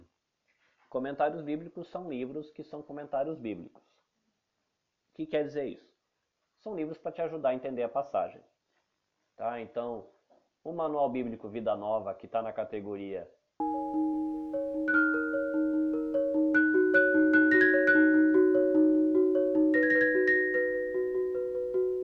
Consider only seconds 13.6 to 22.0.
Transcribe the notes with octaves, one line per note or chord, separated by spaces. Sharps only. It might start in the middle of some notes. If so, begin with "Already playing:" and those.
Already playing: D#4 A#4 G#5
C#5
D#4
D#4
A#4
C#5
D#4
F#6
D#4 F6
A#4
C#5
D#4
D#4
A#4
C#5
D#4
D#4 F#6
F#4
C#5 F#6
D#4
D#4 F#6
F#4 A#6
G#6
C#5
F#6
D#4
D#4
F#4
C#5
D#4
D#4
F#4
C#5
D#4
B4 A#6
G#6
B4 A#6
G#6
F#4
A#6
F#4
B4 A#6
B4
F#4
F#4
B4
B4
F#4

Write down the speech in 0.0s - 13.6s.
comentários bíblicos são livros que são comentários bíblicos. O que quer dizer isso? São livros para te ajudar a entender a passagem. Tá? Então, o Manual Bíblico Vida Nova, que está na categoria